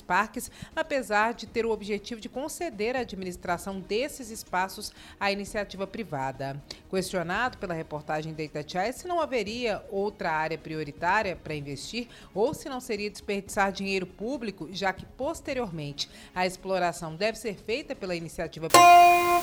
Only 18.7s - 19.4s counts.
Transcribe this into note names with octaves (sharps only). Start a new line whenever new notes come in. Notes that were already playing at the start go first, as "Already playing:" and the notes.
F4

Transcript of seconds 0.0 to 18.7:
parques, apesar de ter o objetivo de conceder a administração desses espaços à iniciativa privada. Questionado pela reportagem da Itatiaia se não haveria outra área prioritária para investir ou se não seria desperdiçar dinheiro público, já que posteriormente a exploração deve ser feita pela iniciativa